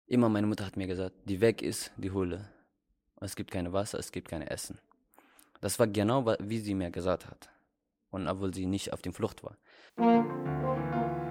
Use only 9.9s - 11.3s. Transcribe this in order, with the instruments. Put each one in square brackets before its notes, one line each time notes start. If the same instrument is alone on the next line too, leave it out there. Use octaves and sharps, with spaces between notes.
[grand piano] F3 [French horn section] A#3
[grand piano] D3
C4
D2
[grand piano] A#3 [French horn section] C4
[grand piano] E3
[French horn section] A#3 [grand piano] F4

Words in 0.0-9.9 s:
Immer meine Mutter hat mir gesagt, die weg ist, die Höhle. Es gibt keine Wasser, es gibt keine Essen. Das war genau, wie sie mir gesagt hat. Und obwohl sie nicht auf der Flucht war.